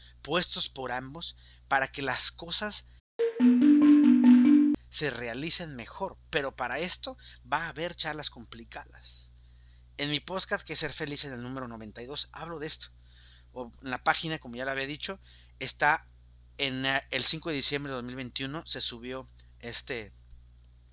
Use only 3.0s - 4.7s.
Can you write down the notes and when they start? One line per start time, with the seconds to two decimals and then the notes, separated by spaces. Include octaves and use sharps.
3.19 A#4
3.40 B3
3.61 D4
3.82 D4
4.03 B3
4.24 B3
4.45 D4